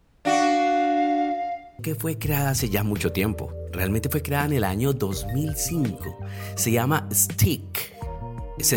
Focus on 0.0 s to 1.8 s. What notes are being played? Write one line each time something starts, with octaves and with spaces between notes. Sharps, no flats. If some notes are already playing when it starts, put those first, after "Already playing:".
D4 F#4 F5